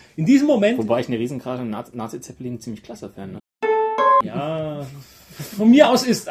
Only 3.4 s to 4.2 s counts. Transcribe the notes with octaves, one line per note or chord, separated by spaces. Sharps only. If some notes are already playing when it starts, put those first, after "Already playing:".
A4
C#5 C6